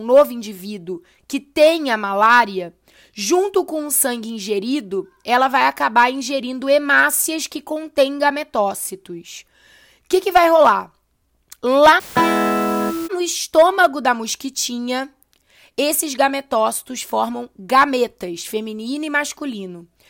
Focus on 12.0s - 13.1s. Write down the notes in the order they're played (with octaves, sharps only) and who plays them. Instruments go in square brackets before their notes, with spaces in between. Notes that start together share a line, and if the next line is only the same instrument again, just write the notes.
[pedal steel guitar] G#3 B3 [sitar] E4